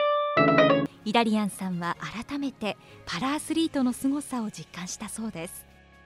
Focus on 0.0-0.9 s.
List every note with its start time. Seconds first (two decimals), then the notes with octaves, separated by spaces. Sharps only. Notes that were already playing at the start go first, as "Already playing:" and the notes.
Already playing: D5
0.37 D2 C#3 E3 E5
0.48 E5
0.58 D#5
0.70 C#5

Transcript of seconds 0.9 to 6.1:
イダリアンさんは改めてパラアスリートの凄さを実感したそうです。